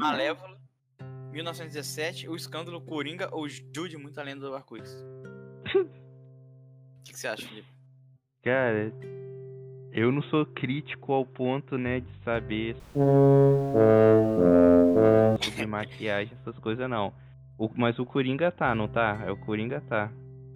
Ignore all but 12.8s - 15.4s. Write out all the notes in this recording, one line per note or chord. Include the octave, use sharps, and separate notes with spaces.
C#3
A2
F2
A2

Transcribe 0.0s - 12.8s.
Malévola, 1917, o escândalo Coringa ou Jude, muito além do arco-íris. O que, que você acha, Felipe? Cara, eu não sou crítico ao ponto, né, de saber